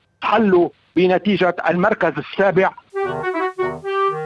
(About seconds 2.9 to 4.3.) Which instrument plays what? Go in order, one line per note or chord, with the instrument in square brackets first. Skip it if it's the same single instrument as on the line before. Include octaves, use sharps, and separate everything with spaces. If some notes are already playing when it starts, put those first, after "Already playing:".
[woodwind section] G4
E2 C3 D#3 F#4
F#4
E4
F#4
E2 C3 D#3 F#4
G4
D#3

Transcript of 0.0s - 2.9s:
حلوا بنتيجة المركز السابع